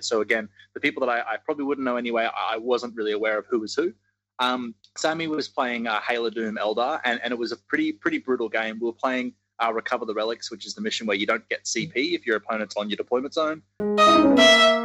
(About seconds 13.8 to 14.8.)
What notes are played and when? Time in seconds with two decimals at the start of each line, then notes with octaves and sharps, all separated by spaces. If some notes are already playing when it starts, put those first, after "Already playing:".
Already playing: G#3
13.98 D#5
14.07 E4
14.15 D#4
14.23 C#4
14.30 B3
14.38 A#3 E5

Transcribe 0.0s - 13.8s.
So again, the people that I, I probably wouldn't know anyway, I wasn't really aware of who was who. Um, Sammy was playing uh, Halo Doom Eldar, and, and it was a pretty pretty brutal game. We were playing uh, Recover the Relics, which is the mission where you don't get CP if your opponent's on your deployment zone.